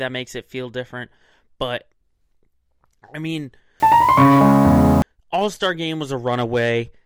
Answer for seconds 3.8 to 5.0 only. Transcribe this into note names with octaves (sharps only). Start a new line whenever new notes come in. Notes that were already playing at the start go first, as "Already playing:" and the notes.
A5
A#5
B5
C6
C#3 B5 C#6
G#3
E2